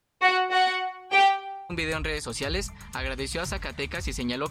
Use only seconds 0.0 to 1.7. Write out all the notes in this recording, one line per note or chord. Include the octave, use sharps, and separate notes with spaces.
F#4 F#5
F#4 F#5
G4 G5